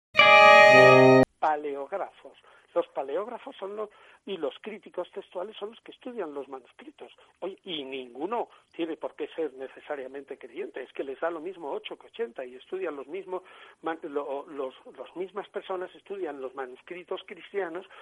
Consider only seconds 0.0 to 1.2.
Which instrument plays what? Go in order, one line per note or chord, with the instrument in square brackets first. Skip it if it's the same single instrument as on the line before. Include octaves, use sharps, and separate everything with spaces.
[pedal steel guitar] G#4 D5 [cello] D#5
[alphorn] C3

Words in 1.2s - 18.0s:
paleógrafos, los paleógrafos son los y los críticos textuales son los que estudian los manuscritos. Oye, y ninguno tiene por qué ser necesariamente creyente, es que les da lo mismo 8 que 80 y estudian los mismos los las mismas personas estudian los manuscritos cristianos